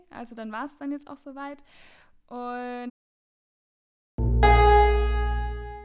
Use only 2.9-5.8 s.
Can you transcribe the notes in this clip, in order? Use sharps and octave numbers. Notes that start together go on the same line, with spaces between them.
A#1 A#2
G#4